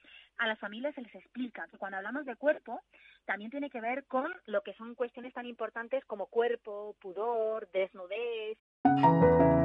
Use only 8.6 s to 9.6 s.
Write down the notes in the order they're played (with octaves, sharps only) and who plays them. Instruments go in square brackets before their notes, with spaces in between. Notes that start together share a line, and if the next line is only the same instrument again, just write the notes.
[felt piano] C#3 F#5
E3 A#5
E2 B4
C#3 E4